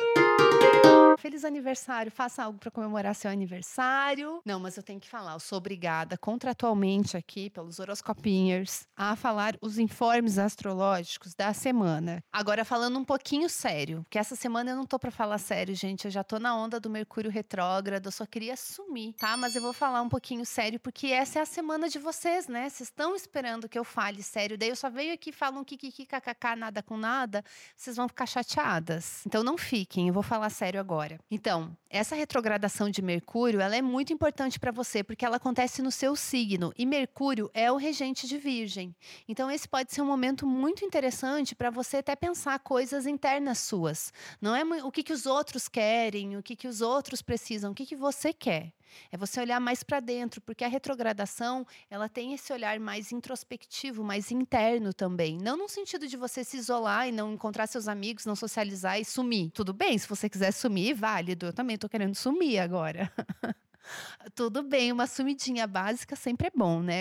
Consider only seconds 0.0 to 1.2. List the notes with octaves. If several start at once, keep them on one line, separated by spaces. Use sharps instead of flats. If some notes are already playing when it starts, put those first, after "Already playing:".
Already playing: A#4
F4 G#4
G4 A#4
A#4
G#4 C5
G#4
D#4 G4